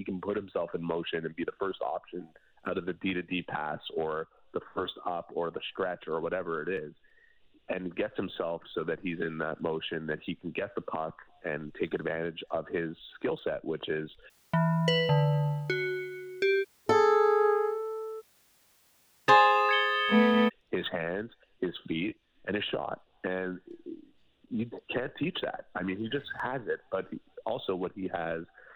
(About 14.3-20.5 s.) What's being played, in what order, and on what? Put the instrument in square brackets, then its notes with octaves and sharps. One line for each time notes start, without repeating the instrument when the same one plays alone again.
[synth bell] E3
B4
D3
F#4
G4
[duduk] G#4 [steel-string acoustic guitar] A4
[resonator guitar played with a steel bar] G#4 C5 [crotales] D#6 A6 E7
[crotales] G#6 C#7 G7
[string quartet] A3 B3